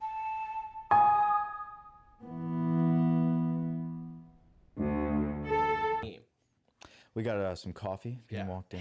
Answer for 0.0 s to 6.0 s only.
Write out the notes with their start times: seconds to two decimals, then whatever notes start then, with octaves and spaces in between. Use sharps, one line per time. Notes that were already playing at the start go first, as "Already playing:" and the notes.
0.01 A5
0.91 G#5 D#6
2.24 E3 B3
4.79 D2
5.47 A4